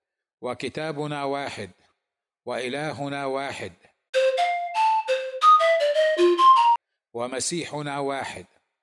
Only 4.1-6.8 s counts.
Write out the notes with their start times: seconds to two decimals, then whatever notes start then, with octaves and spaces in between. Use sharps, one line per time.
4.14 C5
4.38 F5
4.74 A5
5.08 C5
5.42 D#6
5.60 E5
5.80 D5
5.94 D#5
6.18 F4
6.38 C6
6.56 A#5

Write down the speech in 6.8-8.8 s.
ومسيحنا واحد.